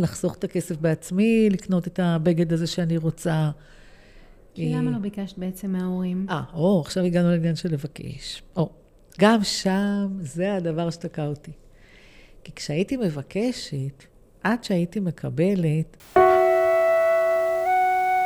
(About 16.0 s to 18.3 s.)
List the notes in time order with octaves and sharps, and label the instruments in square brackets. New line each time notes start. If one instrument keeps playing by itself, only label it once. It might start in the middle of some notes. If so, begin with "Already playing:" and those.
[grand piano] F#4 [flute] E5
[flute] F#5